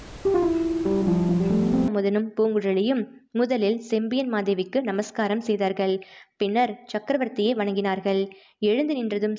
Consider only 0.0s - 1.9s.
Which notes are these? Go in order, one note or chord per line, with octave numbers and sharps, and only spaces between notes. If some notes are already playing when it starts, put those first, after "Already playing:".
G4
F4
E4
G3
G3
F3
F3
G3
A3
B3
C4